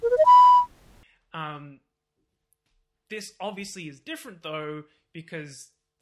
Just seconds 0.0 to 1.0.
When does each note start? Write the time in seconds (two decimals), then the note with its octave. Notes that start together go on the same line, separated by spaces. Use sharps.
0.03 A#4
0.10 B4
0.18 D#5
0.25 B5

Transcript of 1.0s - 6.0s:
Um, this obviously is different though because